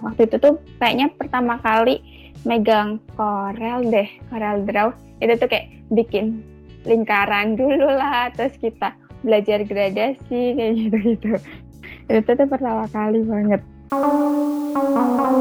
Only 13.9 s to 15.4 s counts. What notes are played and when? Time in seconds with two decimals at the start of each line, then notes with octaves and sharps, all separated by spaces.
13.92 C#4
14.03 D4
14.75 C#4
14.96 A#3
14.99 B3
15.18 C#4
15.24 C4